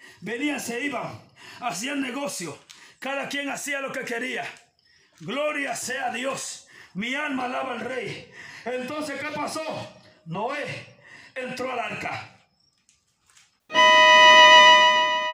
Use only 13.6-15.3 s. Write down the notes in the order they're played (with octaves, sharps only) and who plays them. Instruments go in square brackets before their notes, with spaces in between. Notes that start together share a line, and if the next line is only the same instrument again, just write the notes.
[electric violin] D#5 B5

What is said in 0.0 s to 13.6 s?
venían, se iban, hacían negocio. Cada quien hacía lo que quería. Gloria sea Dios. Mi alma alaba al rey. Entonces, ¿qué pasó? Noé entró al arca.